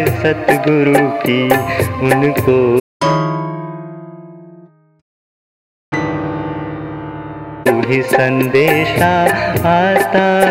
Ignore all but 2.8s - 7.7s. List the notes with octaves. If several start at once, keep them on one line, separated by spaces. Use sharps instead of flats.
D#3 F3 D#4 E4 G#4 C#5 B5
D1 G2 D#3 E3 B6